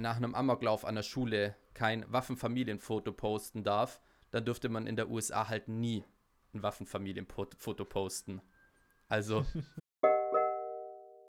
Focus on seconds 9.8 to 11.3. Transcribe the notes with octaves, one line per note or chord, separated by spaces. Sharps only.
G4 A#4 D#5 F#5
G4 A#4 D#5 F#5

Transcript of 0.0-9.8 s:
nach einem Amoklauf an der Schule kein Waffenfamilienfoto posten darf, dann dürfte man in der USA halt nie ein Waffenfamilienfoto posten. Also,